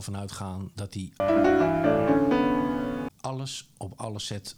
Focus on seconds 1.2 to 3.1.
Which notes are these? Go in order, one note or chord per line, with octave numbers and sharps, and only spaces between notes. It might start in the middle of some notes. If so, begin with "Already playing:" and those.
Already playing: G2 D4
E4
G2
F#4
E3 E4
A2 D4
D3 C#4
B3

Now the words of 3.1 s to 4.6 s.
alles op alles zet